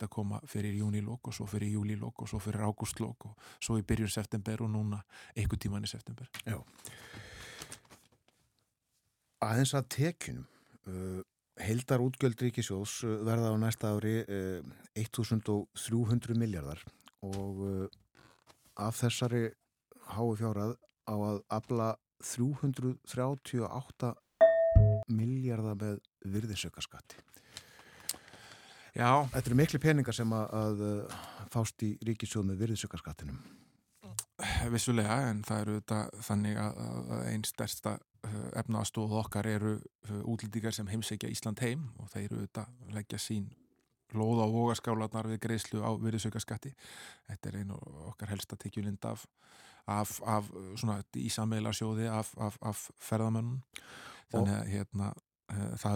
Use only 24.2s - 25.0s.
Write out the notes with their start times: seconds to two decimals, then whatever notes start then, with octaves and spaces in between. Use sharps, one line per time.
24.41 E5
24.76 G#2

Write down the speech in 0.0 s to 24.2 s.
að koma fyrir júnilók og svo fyrir júlilók og svo fyrir ágústlók og svo í byrjun september og núna einhver tíman í september. Já. Aðeins að tekjunum uh, heldar útgjöld ríkisjós uh, verða á næsta ári uh, 1300 miljardar og uh, af þessari hái fjárað á að afla 338